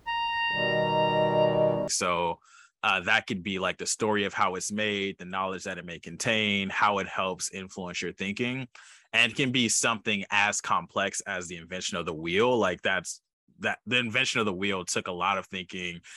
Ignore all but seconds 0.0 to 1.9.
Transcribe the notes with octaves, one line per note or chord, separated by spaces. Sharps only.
A#5
B2 D#3 G3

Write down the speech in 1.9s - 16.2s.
So, uh, that could be like the story of how it's made, the knowledge that it may contain, how it helps influence your thinking and can be something as complex as the invention of the wheel like that's that the invention of the wheel took a lot of thinking